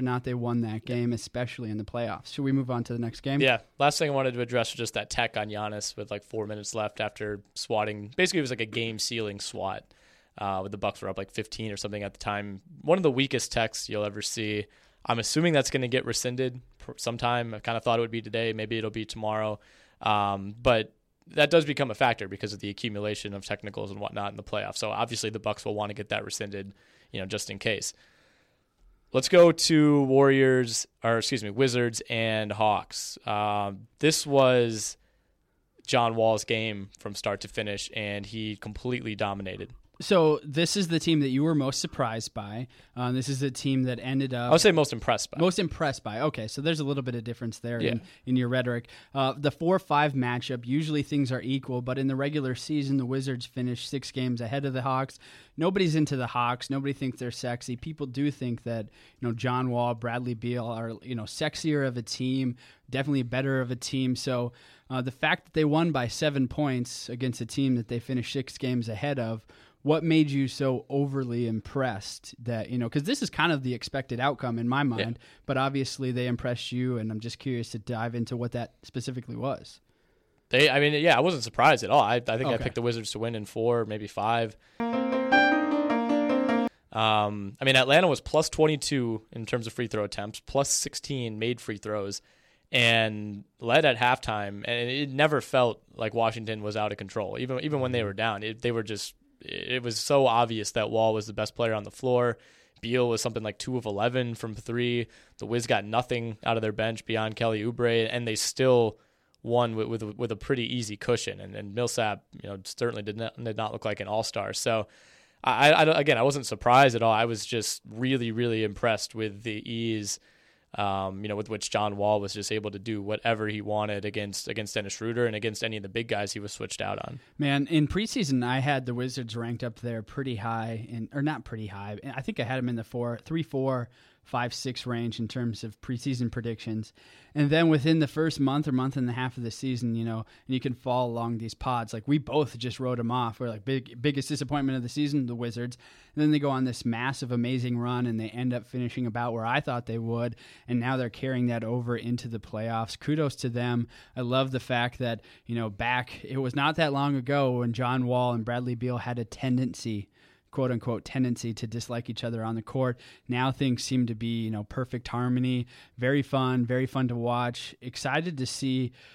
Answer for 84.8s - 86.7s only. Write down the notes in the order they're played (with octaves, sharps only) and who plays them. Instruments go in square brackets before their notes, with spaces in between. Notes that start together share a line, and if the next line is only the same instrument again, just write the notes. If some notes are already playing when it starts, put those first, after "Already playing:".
Already playing: [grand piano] A#3
C4
C4
[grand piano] D4 [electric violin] G5
[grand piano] D#4
D4
A#3
D4
C4
A#3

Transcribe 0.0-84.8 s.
or not they won that game, especially in the playoffs. Should we move on to the next game? Yeah. Last thing I wanted to address was just that tech on Giannis with like four minutes left after swatting. Basically, it was like a game sealing swat. Uh, with the Bucks were up like 15 or something at the time. One of the weakest techs you'll ever see. I'm assuming that's going to get rescinded sometime. I kind of thought it would be today. Maybe it'll be tomorrow. Um, but that does become a factor because of the accumulation of technicals and whatnot in the playoffs. So obviously the Bucks will want to get that rescinded, you know, just in case. Let's go to Warriors, or excuse me, Wizards and Hawks. Um, this was John Wall's game from start to finish, and he completely dominated. So this is the team that you were most surprised by. Um, this is the team that ended up. I would say most impressed by. Most impressed by. Okay, so there's a little bit of difference there yeah. in, in your rhetoric. Uh, the four-five matchup. Usually things are equal, but in the regular season, the Wizards finished six games ahead of the Hawks. Nobody's into the Hawks. Nobody thinks they're sexy. People do think that you know John Wall, Bradley Beal are you know sexier of a team, definitely better of a team. So uh, the fact that they won by seven points against a team that they finished six games ahead of what made you so overly impressed that you know because this is kind of the expected outcome in my mind yeah. but obviously they impressed you and i'm just curious to dive into what that specifically was they i mean yeah i wasn't surprised at all i, I think okay. i picked the wizards to win in four maybe five